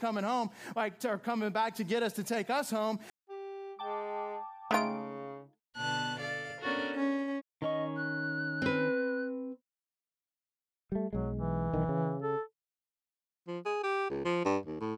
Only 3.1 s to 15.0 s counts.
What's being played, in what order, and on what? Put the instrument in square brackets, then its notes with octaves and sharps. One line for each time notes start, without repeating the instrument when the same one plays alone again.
[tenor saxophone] G4
[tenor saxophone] G#3 [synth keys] G5 A5 D6
[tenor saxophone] C#3 [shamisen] G#3 D#4 F4 [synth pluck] A3 D7
[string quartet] B2 D3 B3 A5 F#6
A4 D5 F5
B3 C#4 D4 F#4 A4 A#4
C#4
[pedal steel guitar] D#3 C#4 C#6 [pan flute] D#5
[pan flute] F#6
[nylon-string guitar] C4 B4
[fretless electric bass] G3 A3
[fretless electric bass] B1 G#3 [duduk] F#3
[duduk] E3
[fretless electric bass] B1 D#3
C#3
[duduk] A4
[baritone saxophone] F3
G#4
G4
C#2
F3
G2
D#2
A2